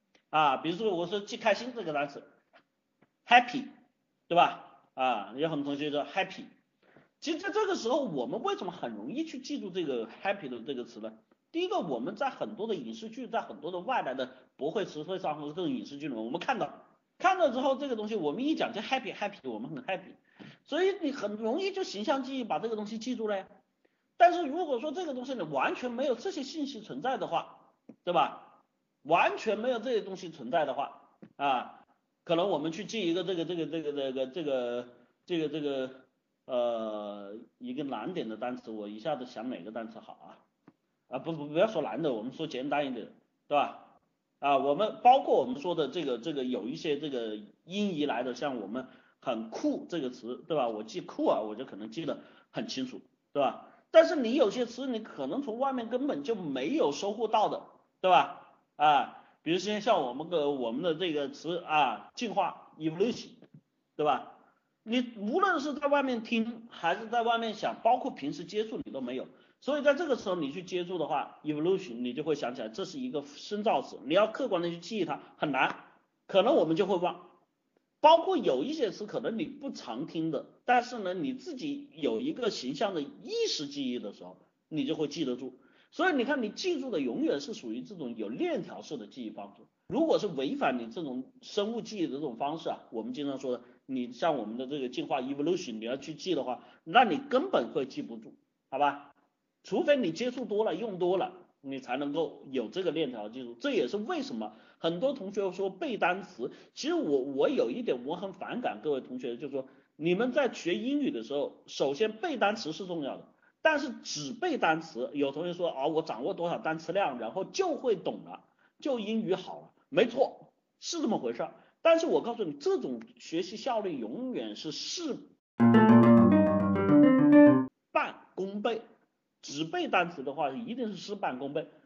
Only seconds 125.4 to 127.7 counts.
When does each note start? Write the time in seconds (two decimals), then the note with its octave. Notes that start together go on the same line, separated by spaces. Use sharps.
125.60 A#2
125.74 A3
125.89 A#2
126.03 A#2
126.17 G2
126.32 D#4
126.46 G2
126.60 G2
126.75 G3
126.89 D3
127.03 C4
127.18 D3
127.32 D4
127.46 C3